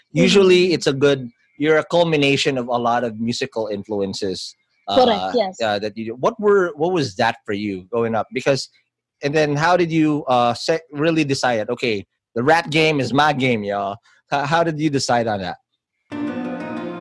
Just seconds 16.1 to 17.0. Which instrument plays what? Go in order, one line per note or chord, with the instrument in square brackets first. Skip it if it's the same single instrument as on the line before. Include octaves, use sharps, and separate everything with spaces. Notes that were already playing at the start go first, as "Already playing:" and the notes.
[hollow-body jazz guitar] A#2 D4
F3 B3
F3
A#2 D#4
F3 F4